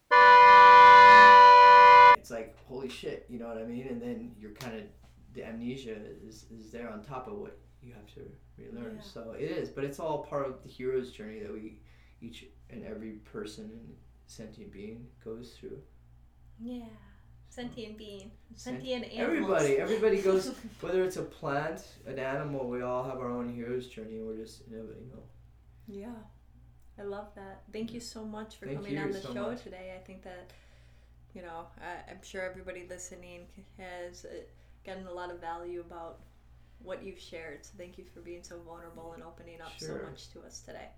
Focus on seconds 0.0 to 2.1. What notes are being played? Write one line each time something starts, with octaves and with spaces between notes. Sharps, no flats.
B4 D5 C6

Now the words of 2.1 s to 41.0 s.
It's like, holy shit, you know what I mean? And then you're kind of, the amnesia is, is there on top of what you have to relearn. Yeah. So it is, but it's all part of the hero's journey that we, each and every person and sentient being goes through. yeah sentient being Sent- sentient animals Everybody, everybody goes, whether it's a plant, an animal, we all have our own hero's journey. We're just, you know, you know Yeah, I love that. Thank you so much for Thank coming on the so show much. today. I think that, you know, I, I'm sure everybody listening has uh, gotten a lot of value about what you've shared. So thank you for being so vulnerable and opening up Sure. so much to us today.